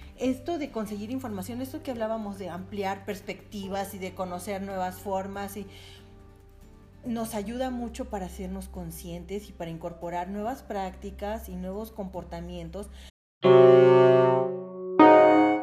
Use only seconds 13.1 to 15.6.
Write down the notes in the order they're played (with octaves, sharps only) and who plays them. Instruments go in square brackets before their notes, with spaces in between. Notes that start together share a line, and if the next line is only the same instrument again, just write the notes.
[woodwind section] C3 [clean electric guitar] F#3
[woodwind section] G#2 C#3 F#5 [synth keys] D#4